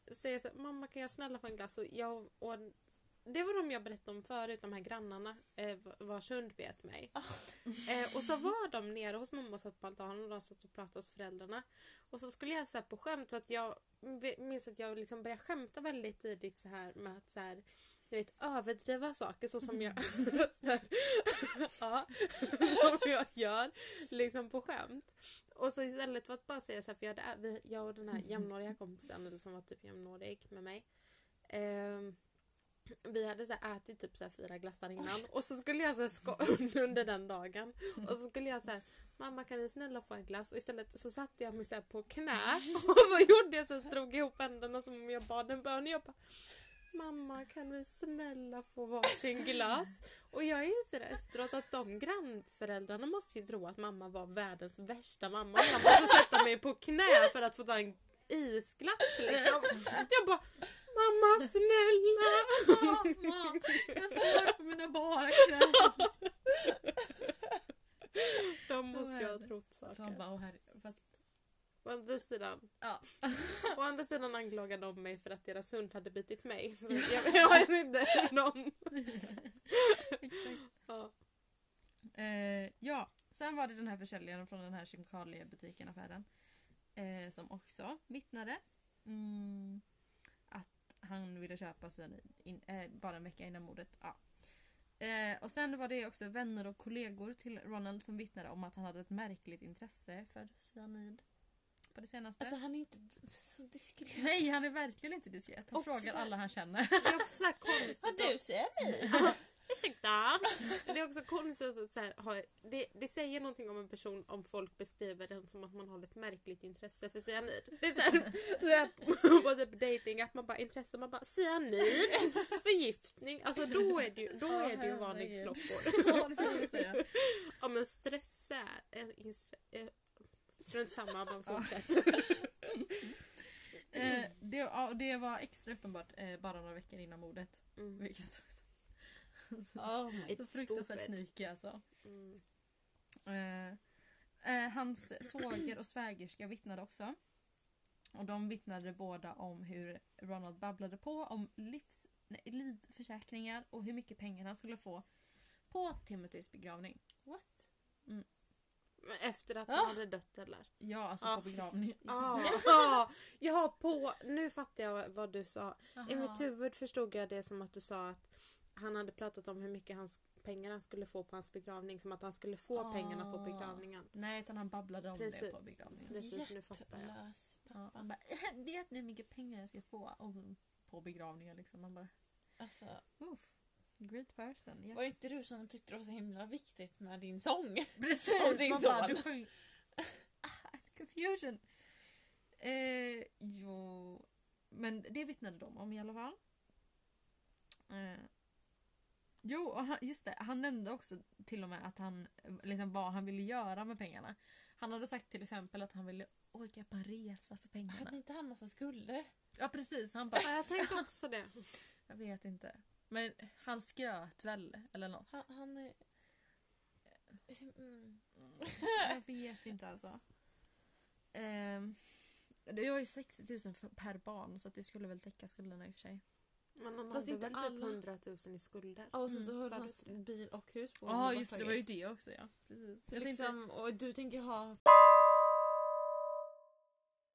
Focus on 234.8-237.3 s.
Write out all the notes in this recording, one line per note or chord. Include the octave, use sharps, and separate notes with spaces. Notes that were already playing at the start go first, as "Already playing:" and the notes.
D5 D#5 B5 C6 D#6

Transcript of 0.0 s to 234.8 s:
säga så här, mamma kan jag snälla få en glass? Och jag, och det var de jag berättade om förut, de här grannarna eh, vars hund bet mig. Eh, och så var de nere hos mamma och satt på altanen och de satt och pratade hos föräldrarna. Och så skulle jag här på skämt för att jag minns att jag liksom började skämta väldigt tidigt så här med att så här, jag vet, överdriva saker så som jag här, ja, som jag gör liksom på skämt. Och så istället för att bara säga så här, för jag, hade, jag och den här jämnåriga kompisen eller som var typ jämnårig med mig. ehm, vi hade så här ätit typ så här fyra glassar innan och så skulle jag så här sko- under den dagen och så skulle jag säga, Mamma kan ni snälla få en glass? Och istället så satte jag mig så här på knä och så gjorde jag så här, drog ihop händerna som om jag bad en bön. Och jag bara Mamma kan vi snälla få varsin glass? Och jag inser efteråt att de grannföräldrarna måste ju tro att mamma var världens värsta mamma. Jag måste sätta mig på knä för att få ta en isglass liksom. Jag bara Mamma snälla! Mamma, jag står på mina bara knän. De måste ju ha trott De saker. bara, åh herre, fast, Å andra sidan, ja. å andra sidan anklagade de mig för att deras hund hade bitit mig. Så jag, jag vet inte de... Exakt. Ja. Eh, ja, sen var det den här försäljaren från den här kemikaliebutiken, affären. Eh, som också vittnade. Mm, han ville köpa cyanid in, eh, bara en vecka innan mordet. Ja. Eh, och sen var det också vänner och kollegor till Ronald som vittnade om att han hade ett märkligt intresse för cyanid. På det senaste. Alltså han är inte så diskret. Nej, han är verkligen inte diskret. Han Och frågar så- alla han känner. Det är också så här konstigt. Har du ser ni? ursäkta. Det är också konstigt att så här, ha, det, det säger någonting om en person om folk beskriver den som att man har ett märkligt intresse för cyanid. Det är så här, så här på typ dating att man bara intresse, man bara cyanid, förgiftning. Alltså då är det ju, då är det ju varningsklockor. Ja, det får man säga. Ja men stressa är... Strunt samma, man fortsätter. Eh, det, ja, det var extra uppenbart eh, bara några veckor innan mordet. Mm. Vilket också... Oh my så It's fruktansvärt sneaky alltså. Mm. Eh, eh, hans svåger och svägerska vittnade också. Och de vittnade båda om hur Ronald babblade på om livs, nej, livförsäkringar och hur mycket pengar han skulle få på Timothys begravning. What? Men Efter att Ah. han hade dött eller? Ja, alltså Ah. på begravningen. Ja, ja, på... Nu fattar jag vad du sa. I Aha. mitt huvud förstod jag det som att du sa att han hade pratat om hur mycket hans pengar han skulle få på hans begravning. Som att han skulle få Ah. pengarna på begravningen. Nej, utan han babblade om det Precis. på begravningen. Precis, nu fattar jag. Ja, han bara, vet ni hur mycket pengar jag ska få om, på begravningen? Liksom. Man bara, Alltså, Uff, great person. Yes. var det inte du som tyckte det var så himla viktigt med din sång? Precis! Om din man bara, du sjöng... Ah, confusion! Eh, jo, men det vittnade de om i alla fall. Eh, jo, och han, just det. Han nämnde också till och med att han, liksom, vad han ville göra med pengarna. Han hade sagt till exempel att han ville åka på en resa för pengarna. Hade inte han massa skulder? Ja precis, han bara, Ja, Jag tänkte också det. jag vet inte. Men han skröt väl eller något. Han, han är... Mm. Jag vet inte alltså. Ehm, det var ju 60 000 för, per barn så att det skulle väl täcka skulderna i och för sig. Men han Fast hade inte väl alla- typ 100 000 i skulder. Och sen så Mm, höll du hans bil och hus på Ja just det, var ju det också ja. Precis. Så Jag, tänkte, liksom, och du tänker ha